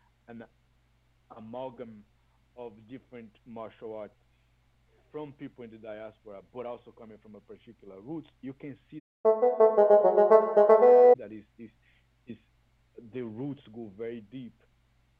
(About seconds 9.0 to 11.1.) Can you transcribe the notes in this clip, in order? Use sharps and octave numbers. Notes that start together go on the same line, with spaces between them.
A3
B3
A3
G#3
G#3
F#3
G#3
A3
G#3
A3
B3